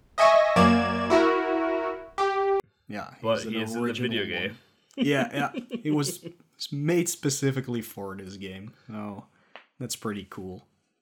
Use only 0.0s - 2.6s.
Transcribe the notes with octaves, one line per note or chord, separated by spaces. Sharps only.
D#5 E5 G#5 C#6 A#6
F#2 A#3 D5 G#6 E7
E4 F#4 A#4
G4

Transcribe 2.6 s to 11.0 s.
Yeah, But he's he is in the video game. yeah, yeah. It was made specifically for this game. Oh, that's pretty cool.